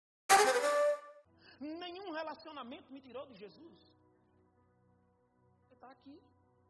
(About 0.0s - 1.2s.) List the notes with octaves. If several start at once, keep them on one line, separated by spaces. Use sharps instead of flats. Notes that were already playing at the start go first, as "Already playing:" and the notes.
G5
G#4
C5
B4
D5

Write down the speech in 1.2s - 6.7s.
Nenhum relacionamento me tirou de Jesus. Você está aqui?